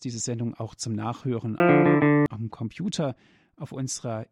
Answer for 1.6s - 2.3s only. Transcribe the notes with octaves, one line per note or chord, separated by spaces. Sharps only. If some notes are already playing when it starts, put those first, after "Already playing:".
Already playing: F3 E4
D3
D3
D3